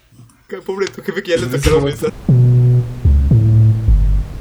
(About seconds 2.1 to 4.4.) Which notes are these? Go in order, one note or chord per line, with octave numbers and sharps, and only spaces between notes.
B2
C#2
A2
G1